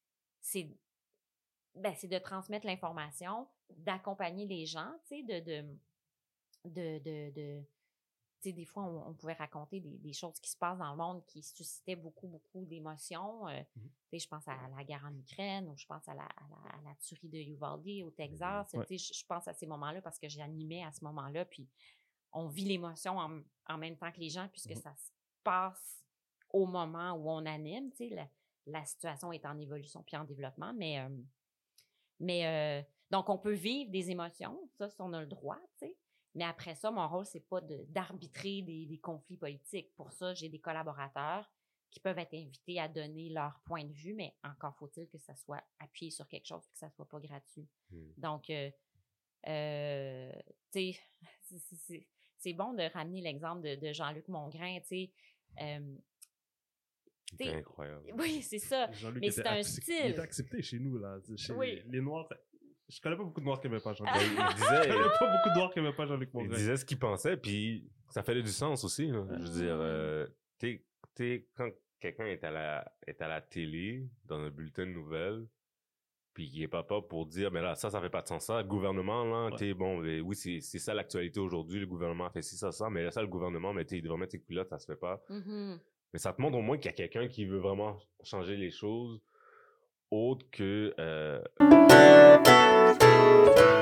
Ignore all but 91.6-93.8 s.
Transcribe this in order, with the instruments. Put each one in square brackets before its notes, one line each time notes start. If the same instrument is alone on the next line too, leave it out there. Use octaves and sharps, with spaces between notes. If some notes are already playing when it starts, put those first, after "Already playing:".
Already playing: [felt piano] C#4 D4
E4
[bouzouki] D3 F#3 B3 D4 [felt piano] F#4
[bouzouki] F#3 B3 E4 A4
[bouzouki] B2 A3 E4 G#4 [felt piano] A4
[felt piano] C#5
[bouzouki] A2 E3 A3 [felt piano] B4